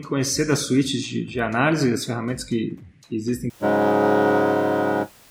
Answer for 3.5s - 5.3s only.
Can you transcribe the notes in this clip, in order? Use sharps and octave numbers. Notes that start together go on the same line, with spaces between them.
G#2 C#3 F#3 G#3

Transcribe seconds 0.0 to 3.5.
que conhecer das suítes de, de análise, as ferramentas que, existem